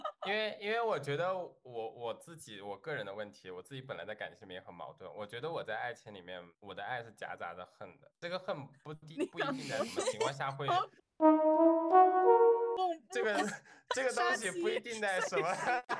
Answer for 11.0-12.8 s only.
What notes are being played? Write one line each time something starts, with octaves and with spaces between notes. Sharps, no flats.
D#4
E4
F#4
A#4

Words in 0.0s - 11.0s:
因为因为我觉得我我自己我个人的问题，我自己本来在感情里面很矛盾。我觉得我在爱情里面，我的爱是夹杂着恨的。这个恨不 不一定在什么情况下会，